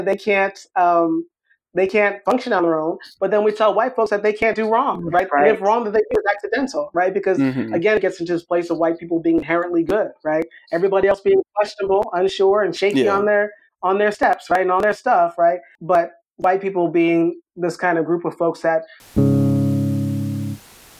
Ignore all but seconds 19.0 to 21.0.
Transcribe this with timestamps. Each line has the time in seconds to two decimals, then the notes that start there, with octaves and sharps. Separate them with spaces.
19.16 G#2 C#3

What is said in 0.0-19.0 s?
they can't, um, they can't function on their own. But then we tell white folks that they can't do wrong, mm, right? right. if wrong that they do is accidental, right? Because mm-hmm. again, it gets into this place of white people being inherently good, right? Everybody else being questionable, unsure, and shaky yeah. on their on their steps, right, and on their stuff, right? But white people being this kind of group of folks that